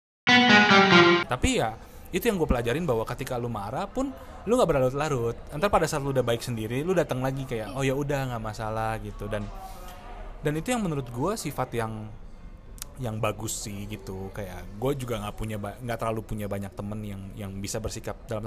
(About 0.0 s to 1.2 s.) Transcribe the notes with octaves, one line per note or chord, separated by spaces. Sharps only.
B3
G#3
G3
F3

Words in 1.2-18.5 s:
Iya. Tapi ya itu yang gue pelajarin bahwa ketika lu marah pun lu nggak berlarut-larut. Ntar pada saat lu udah baik sendiri, lu datang lagi kayak oh ya udah nggak masalah gitu. Dan dan itu yang menurut gue sifat yang yang bagus sih gitu. Kayak gue juga nggak punya nggak terlalu punya banyak temen yang yang bisa bersikap dalam